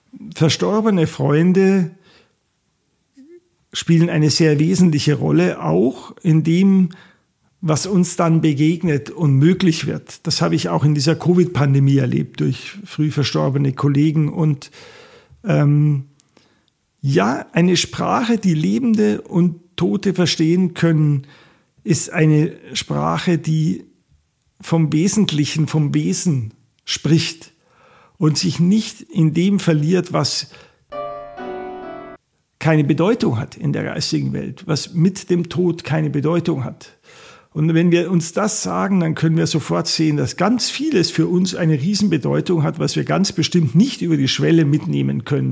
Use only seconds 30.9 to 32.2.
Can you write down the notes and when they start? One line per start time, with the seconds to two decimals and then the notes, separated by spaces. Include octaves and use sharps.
30.92 C#3 D5
31.37 F#3 B3 D4 F#4
31.82 C#3 E4